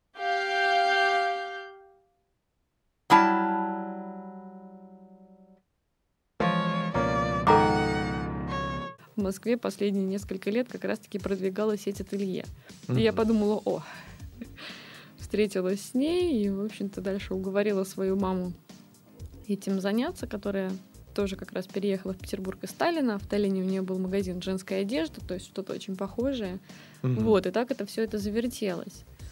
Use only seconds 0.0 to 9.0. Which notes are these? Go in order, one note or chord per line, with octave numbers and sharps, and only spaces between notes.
G4 F5 G6
F#3 G3 E4 A5
E3 F3 G#3 F4 C#5
C#2 B2 F3 A#3 C#4 D5
G#2 D#3 A4 F#5 A#5 D6
C#5